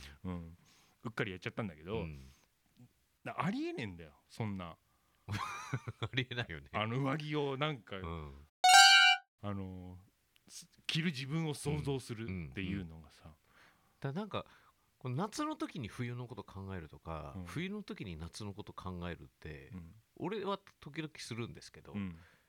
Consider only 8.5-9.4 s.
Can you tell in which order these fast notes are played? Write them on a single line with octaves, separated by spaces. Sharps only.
F#5 F6 G5 F#6